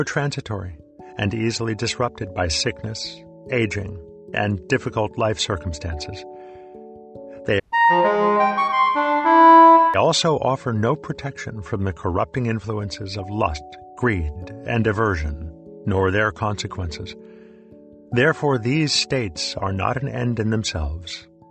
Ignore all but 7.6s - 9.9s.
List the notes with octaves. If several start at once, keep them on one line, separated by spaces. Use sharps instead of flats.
A#5
F3
G#3
G5
C#6
C6
D4
E4